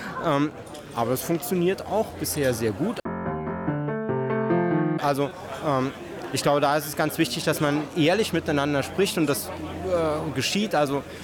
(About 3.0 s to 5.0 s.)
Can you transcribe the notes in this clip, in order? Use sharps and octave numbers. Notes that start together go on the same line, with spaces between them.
F1
D#2
F1
D3
A3
C3
A3
F3
D#3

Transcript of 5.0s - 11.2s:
Also ähm, ich glaube, da ist es ganz wichtig, dass man ehrlich miteinander spricht und das äh, geschieht. Also